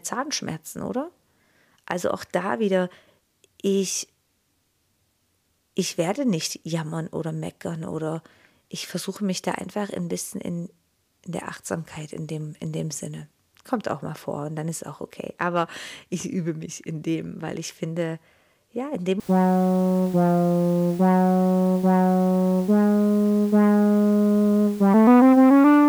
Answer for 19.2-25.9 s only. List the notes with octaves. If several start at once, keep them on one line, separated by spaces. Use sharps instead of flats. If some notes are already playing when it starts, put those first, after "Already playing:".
F#3
F3
F#3
F#3
G#3
G#3
G3
A3
B3
C4
C4
C#4
D4